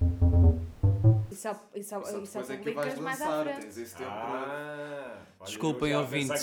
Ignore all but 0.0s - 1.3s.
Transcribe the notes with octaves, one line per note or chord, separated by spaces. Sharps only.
F2
F2
F2
E2
G2
A2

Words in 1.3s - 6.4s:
E só, e só, Só e só depois é que o vais lançar. Tens esse tempo para... Ah, olha, Desculpem, ouvintes.